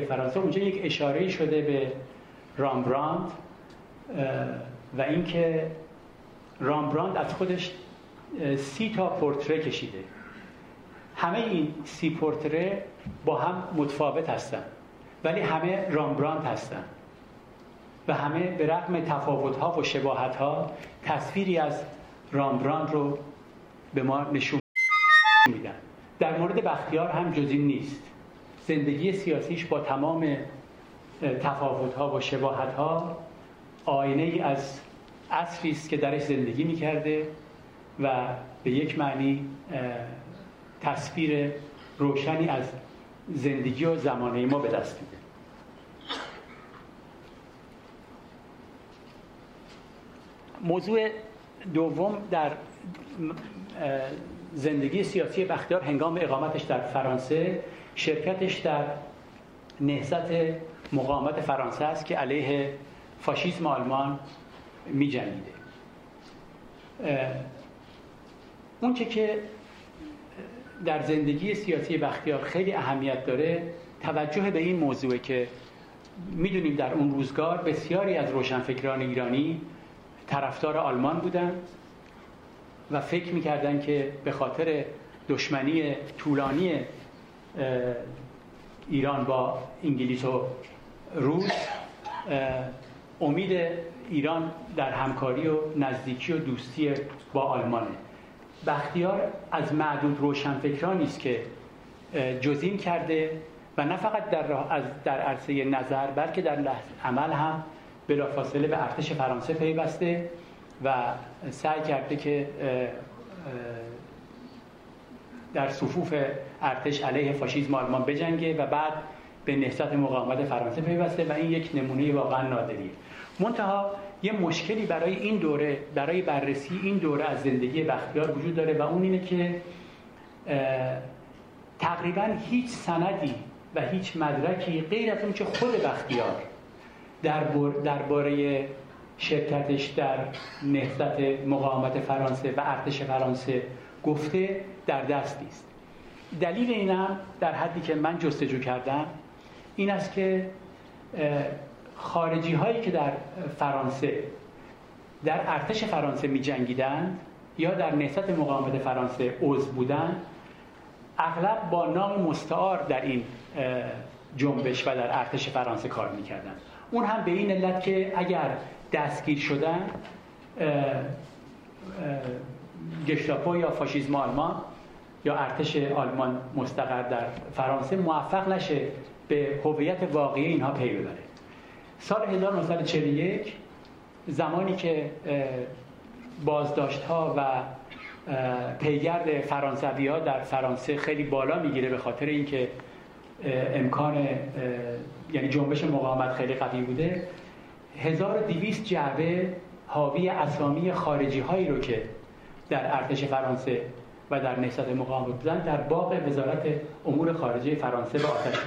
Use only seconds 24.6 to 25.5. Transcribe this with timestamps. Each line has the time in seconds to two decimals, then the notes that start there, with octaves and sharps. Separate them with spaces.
24.76 C7
24.90 D#6
25.08 A#6
25.24 A5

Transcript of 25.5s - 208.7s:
میدن. در مورد بختیار هم جز نیست. زندگی سیاسیش با تمام تفاوت ها و شباهت ها آینه ای از عصری است که درش زندگی می‌کرده و به یک معنی تصویر روشنی از زندگی و زمانه ما به دست میده. موضوع دوم در زندگی سیاسی بختیار هنگام اقامتش در فرانسه شرکتش در نهضت مقاومت فرانسه است که علیه فاشیسم آلمان اون که در زندگی سیاسی بختیار خیلی اهمیت داره توجه به این موضوع که می‌دونیم در اون روزگار بسیاری از روشنفکران ایرانی طرفدار آلمان بودند و فکر می‌کردن که به خاطر دشمنی طولانی ایران با انگلیس و روس امید ایران در همکاری و نزدیکی و دوستی با آلمانه. بختیار از معدود روشنفکرانی است که جزین کرده و نه فقط در, از در عرصه نظر بلکه در عمل هم بلافاصله به ارتش فرانسه پیوسته و سعی کرده که در صفوف ارتش علیه فاشیسم آلمان بجنگه و بعد به نهضت مقاومت فرانسه پیوسته و این یک نمونه واقعا نادریه. منتها یه مشکلی برای این دوره برای بررسی این دوره از زندگی بختیار وجود داره و اون اینه که تقریبا هیچ سندی و هیچ مدرکی غیر از اون که خود بختیار درباره شرکتش در نهضت مقاومت فرانسه و ارتش فرانسه گفته در دست نیست دلیل اینم در حدی که من جستجو کردم این است که خارجی هایی که در فرانسه در ارتش فرانسه می جنگیدند یا در نهضت مقاومت فرانسه عضو بودند اغلب با نام مستعار در این جنبش و در ارتش فرانسه کار می‌کردن اون هم به این علت که اگر دستگیر شدن گشتاپو یا فاشیزم آلمان یا ارتش آلمان مستقر در فرانسه موفق نشه به هویت واقعی اینها پی ببره. سال 1941 زمانی که بازداشت ها و پیگرد فرانسوی ها در فرانسه خیلی بالا می‌گیره به خاطر اینکه امکان یعنی جنبش مقاومت خیلی قوی بوده 1200 جعبه حاوی اسامی خارجی هایی رو که در ارتش فرانسه و در نهضت مقاومت بودن در باغ وزارت امور خارجه فرانسه به آتش